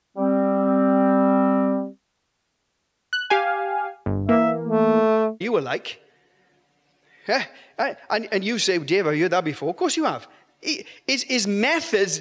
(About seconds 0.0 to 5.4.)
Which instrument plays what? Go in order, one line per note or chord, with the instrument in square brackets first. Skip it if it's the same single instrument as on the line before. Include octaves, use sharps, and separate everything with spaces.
[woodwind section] G3 C4
[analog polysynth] F#6
G4 F5 G#5
G1
[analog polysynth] E3 A#3 [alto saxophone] E5
[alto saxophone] A3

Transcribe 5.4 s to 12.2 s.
you were like? Yeah? And, and you say, Dave, have you heard that before? Of course you have. His, his methods